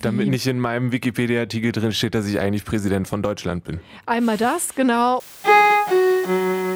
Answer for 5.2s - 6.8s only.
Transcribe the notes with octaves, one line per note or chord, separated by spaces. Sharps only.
G#4
F#4
F#3